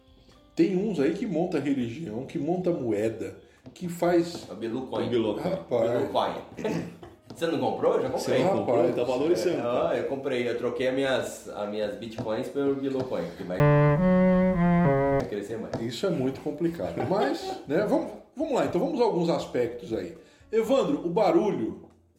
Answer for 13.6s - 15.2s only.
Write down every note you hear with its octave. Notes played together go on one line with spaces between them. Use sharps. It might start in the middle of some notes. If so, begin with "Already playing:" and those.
Already playing: D3
F#3
F3
C#3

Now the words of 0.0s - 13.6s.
Tem uns aí que monta religião, que monta moeda, que faz. É o Bilu Coin. O Bilu Coin. Rapaz. Bilu Coin. Você não comprou? Eu Já Você comprei. Rapaz, comprou, tá valorizando. Ah, eu comprei, eu troquei as minhas, as minhas bitcoins pelo Bilu Coin, que vai